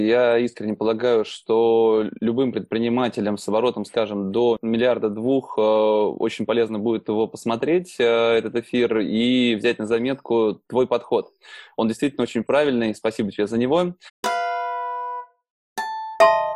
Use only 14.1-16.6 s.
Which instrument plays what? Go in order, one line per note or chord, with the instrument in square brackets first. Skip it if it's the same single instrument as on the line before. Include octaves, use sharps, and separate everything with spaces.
[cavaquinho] B4 F5
A5
[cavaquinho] D#5 [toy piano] E5 A5 C6